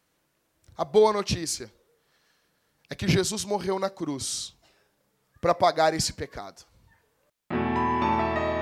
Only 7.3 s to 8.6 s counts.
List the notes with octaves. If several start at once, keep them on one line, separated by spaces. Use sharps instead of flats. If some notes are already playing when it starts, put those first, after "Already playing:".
E2 B2 A3
B5
E2 B2 A3 A5
E5
D#5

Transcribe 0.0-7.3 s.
A boa notícia é que Jesus morreu na cruz para pagar esse pecado.